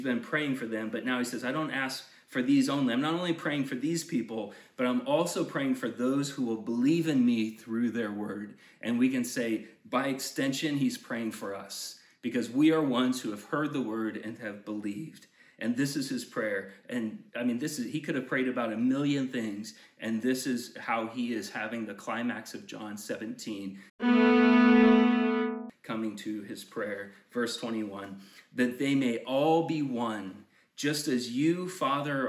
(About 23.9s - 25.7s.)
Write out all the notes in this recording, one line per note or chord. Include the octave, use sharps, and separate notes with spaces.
A3 B3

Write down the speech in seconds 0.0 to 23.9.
been praying for them, but now he says, "I don't ask." For these only. I'm not only praying for these people, but I'm also praying for those who will believe in me through their word. And we can say, by extension, he's praying for us because we are ones who have heard the word and have believed. And this is his prayer. And I mean, this is, he could have prayed about a million things. And this is how he is having the climax of John 17